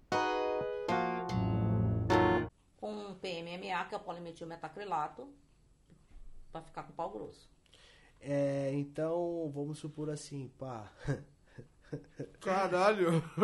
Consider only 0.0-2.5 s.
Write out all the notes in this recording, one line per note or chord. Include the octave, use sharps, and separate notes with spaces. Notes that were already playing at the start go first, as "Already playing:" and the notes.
D#4 F#4 G#4 B4 D#5
F3 A#3 F4 F#4
A1 F2 F#3
D#2 A#2 D#3 F#3 F4 A4